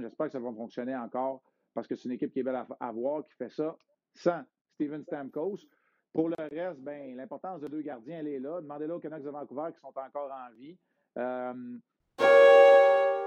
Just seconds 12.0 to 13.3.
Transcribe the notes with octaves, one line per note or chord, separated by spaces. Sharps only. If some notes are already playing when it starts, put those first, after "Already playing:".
G4 A#4 C#5